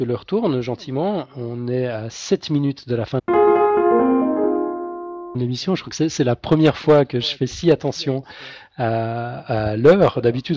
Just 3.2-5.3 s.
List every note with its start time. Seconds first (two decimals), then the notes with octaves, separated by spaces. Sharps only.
3.28 F4
3.33 G#4
3.47 F4
3.55 G#4
3.77 F4
3.91 A#3
3.99 C4
4.22 D#4
4.36 G#4
4.44 F4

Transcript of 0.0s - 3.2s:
l'heure tourne gentiment. On est à 7 minutes de la fin